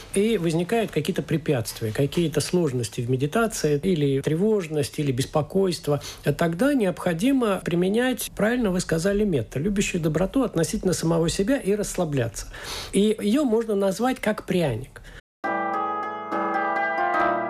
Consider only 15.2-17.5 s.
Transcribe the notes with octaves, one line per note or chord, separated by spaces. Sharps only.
A2 E3 G3 G4
G#4
G#4
A2 E3 G3 G#4
G4
G4
F4
D#4
A#2 G3 E4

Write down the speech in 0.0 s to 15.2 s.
и возникают какие-то препятствия, какие-то сложности в медитации, или тревожность, или беспокойство. Тогда необходимо применять, правильно вы сказали, метод, любящую доброту относительно самого себя и расслабляться. И ее можно назвать как пряник.